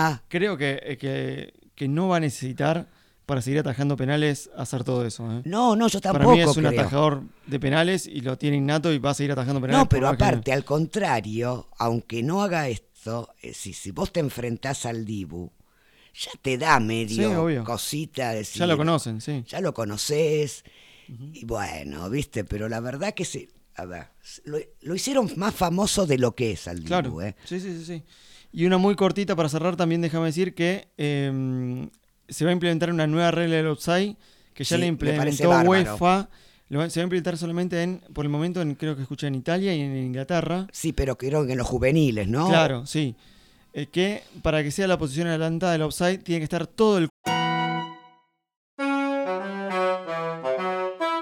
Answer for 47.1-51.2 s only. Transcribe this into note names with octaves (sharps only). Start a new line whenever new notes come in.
E3 A#3 F#5 A#5 B5
C#4
F#3
G3
F#3
E3
C3
F#3
E4